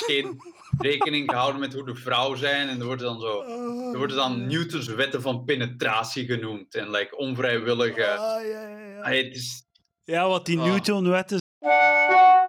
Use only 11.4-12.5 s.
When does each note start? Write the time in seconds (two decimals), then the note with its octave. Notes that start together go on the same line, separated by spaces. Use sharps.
11.64 D4 F#5
12.09 F#4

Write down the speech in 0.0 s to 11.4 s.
geen rekening gehouden met hoe de vrouw zijn. En er wordt dan zo. Er worden dan Newtons wetten van penetratie genoemd. En like onvrijwillige. Ah, ja, ja, ja. Het is, Ja, wat die Ah. Newton-wetten,